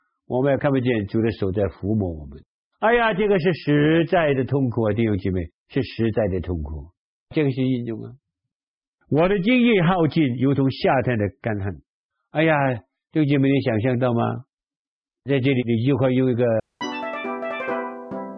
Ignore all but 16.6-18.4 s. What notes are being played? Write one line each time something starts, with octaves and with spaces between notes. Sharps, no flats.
B3 D4 F#4 B5
A5
E5
D5
B3 E4 G4
E5
D5
C5
B3 E4 G4 B4
G3 C4 E4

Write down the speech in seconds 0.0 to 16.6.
我们也看不见主的手在抚摸我们。哎呀，这个是实在的痛苦啊，弟兄姐妹。是实在的痛苦，这个是应用啊！我的精液耗尽，如同夏天的干旱。哎呀，弟兄姐妹，你想象到吗？在这里，你就会用一个